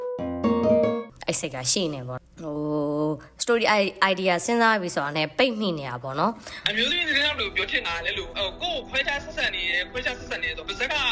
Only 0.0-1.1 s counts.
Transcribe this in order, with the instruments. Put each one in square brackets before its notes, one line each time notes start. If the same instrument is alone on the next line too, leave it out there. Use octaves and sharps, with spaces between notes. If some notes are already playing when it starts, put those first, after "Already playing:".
Already playing: [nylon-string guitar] B4
F2
A#3 C#5
D#5
A#3
C#5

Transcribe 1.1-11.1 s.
အဲ့စိတ်ကရှိနေပေါ့ဟို story idea စဉ်းစားပြီးဆိုတာနဲ့ပိတ်မိနေတာပေါ့နော် အမျိုးသမီးတွေကတော့ပြောချင်တာလဲလို့ကိုကိုခွဲခြားဆက်ဆံနေတယ်ခွဲခြားဆက်ဆံနေတယ်ဆိုပါဇက်က